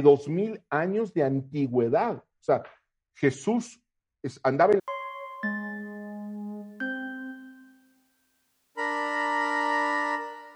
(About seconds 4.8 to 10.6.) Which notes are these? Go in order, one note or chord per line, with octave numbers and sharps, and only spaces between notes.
C#5 C6
G#3 A6
C4 G6
D4 A#4 A#5 B5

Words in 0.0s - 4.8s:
dos mil años de antigüedad. O sea, Jesús andaba en